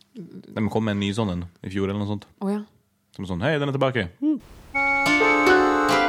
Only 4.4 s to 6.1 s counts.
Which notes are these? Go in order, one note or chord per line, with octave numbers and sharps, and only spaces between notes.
C#4 C#7
D4 F4
G#4 A4 C5 E6
F#4 A4 F#6
C4 G4 B4 F5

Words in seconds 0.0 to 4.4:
De kom med en ny sånn en i fjor, eller noe sånt. Oh, ja. Som sånn Hei, den er tilbake!